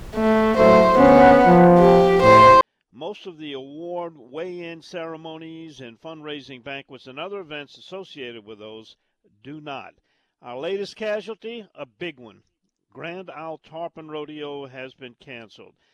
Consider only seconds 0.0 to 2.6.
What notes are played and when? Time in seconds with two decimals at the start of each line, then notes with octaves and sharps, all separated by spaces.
0.15 A3
0.58 A2 F#3 A3 C5
0.99 D2 B3 C#4
1.46 F3
1.79 G4
2.23 A2 C5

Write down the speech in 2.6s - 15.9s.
most of the award weigh in ceremonies and fundraising banquets and other events associated with those do not. Our latest casualty, a big one. Grand Isle Tarpon Rodeo has been canceled,